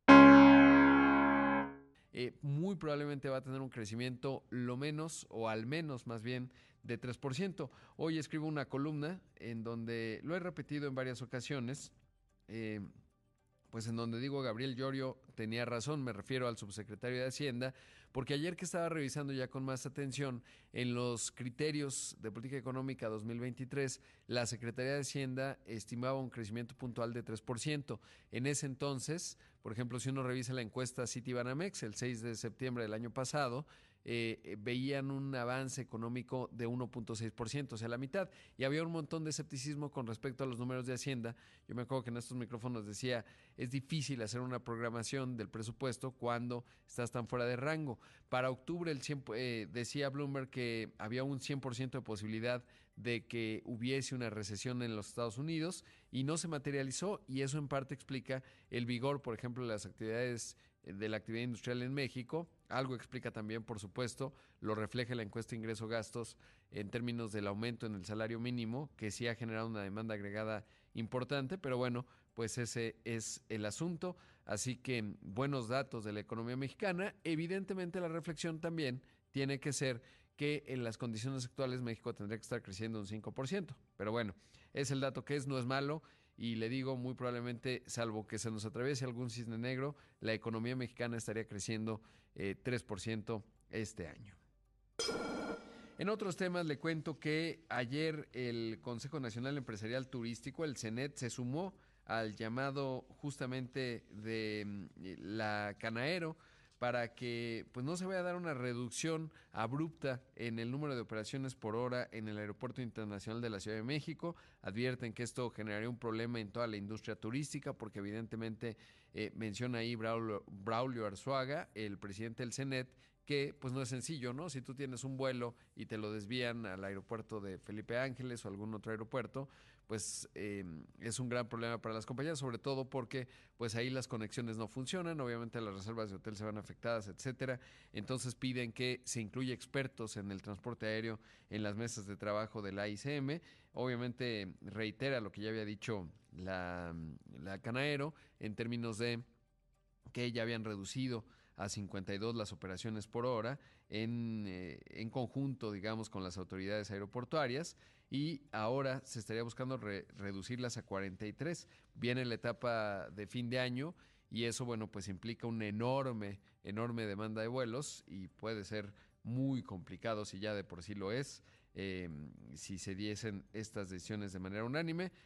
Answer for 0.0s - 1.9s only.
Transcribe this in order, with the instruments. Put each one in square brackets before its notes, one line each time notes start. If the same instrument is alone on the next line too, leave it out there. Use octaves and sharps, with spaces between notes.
[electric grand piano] C#2 C#4 C6